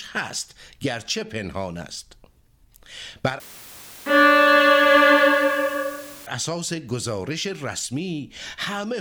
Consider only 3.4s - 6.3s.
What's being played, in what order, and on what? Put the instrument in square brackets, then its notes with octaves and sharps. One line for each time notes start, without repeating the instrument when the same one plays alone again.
[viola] D4 [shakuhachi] C#5